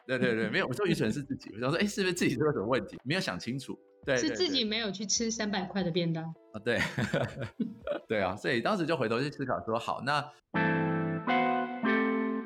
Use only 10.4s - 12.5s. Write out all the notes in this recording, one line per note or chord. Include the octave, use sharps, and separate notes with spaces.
G2 E3 A3 C4 A4
B3 F#4 B4 C5 F5 F#5
A3 C4 G4 A4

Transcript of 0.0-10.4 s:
对对对，没有，我说愚蠢是自己， 我想说，诶，是不是自己出了什么问题？没有想清楚。对，对，对，是自己没有去吃三百块的便当啊？对，对啊，所以当时就回头去思考说，好，那